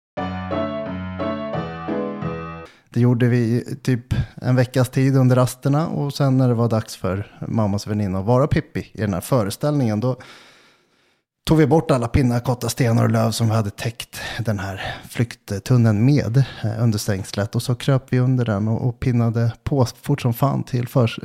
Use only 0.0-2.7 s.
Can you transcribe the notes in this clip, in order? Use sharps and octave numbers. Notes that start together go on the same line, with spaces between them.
F#2 D5 F#5
D3 A3 C#5 E5
F#2
D3 A3 C#5 E5
E2 D5 F#5
D3 G#3 B3 E4
E2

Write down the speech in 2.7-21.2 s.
Det gjorde vi typ en veckas tid under rasterna och sen när det var dags för mammas väninna att vara Pippi i den här föreställningen då tog vi bort alla pinnar, kottar, stenar och löv som vi hade täckt den här flykttunneln med eh, under stängslet. Och så kröp vi under den och, och pinnade på fort som fan till, för,